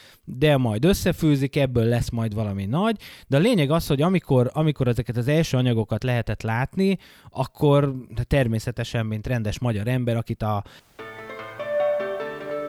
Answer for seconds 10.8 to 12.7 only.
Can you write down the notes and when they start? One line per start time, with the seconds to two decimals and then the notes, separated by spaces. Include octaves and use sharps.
10.99 A2 A4
11.18 A3
11.29 C5
11.39 A2
11.59 A3 D5
11.80 A3 F#5
11.99 A3 G4
12.20 D3 A4
12.40 G3
12.51 A4